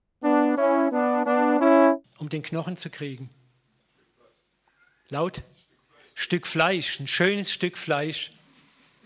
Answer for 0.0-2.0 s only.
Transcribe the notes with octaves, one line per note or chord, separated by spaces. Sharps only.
B3 D4
C#4 E4
B3 D4
B3 D4
C#4 E4